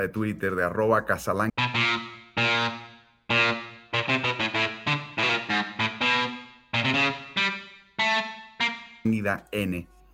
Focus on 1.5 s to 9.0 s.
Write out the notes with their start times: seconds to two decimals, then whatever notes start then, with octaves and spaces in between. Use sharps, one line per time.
1.58 B2
1.75 A#2
2.38 A#2
3.30 A#2
3.94 A#2
4.09 C3
4.24 B2
4.40 A2
4.55 A2
4.87 D3
5.18 A2
5.23 B2
5.29 A#2
5.49 G#2
5.80 A2
6.02 B2
6.74 A#2
6.85 C3
6.94 C#3
7.37 G3
7.99 A3
8.61 A#3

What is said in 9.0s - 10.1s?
N